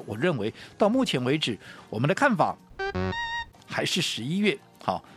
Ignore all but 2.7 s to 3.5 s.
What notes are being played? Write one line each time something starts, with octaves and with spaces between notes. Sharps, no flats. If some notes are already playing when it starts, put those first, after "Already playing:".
G4
F#2
A#5